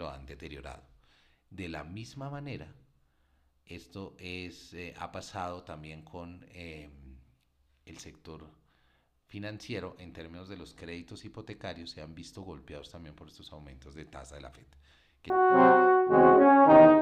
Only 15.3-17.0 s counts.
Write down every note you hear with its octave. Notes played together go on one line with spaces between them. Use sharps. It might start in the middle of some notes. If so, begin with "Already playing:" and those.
Already playing: F#4
C3 F#3 C4
E2 C#3 G#3 C4 F#4
C#4
E2 C3 D#3 D#4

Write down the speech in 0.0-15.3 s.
lo han deteriorado. De la misma manera, esto es, eh, ha pasado también con em, el sector financiero en términos de los créditos hipotecarios se han visto golpeados también por estos aumentos de tasa de la FED, que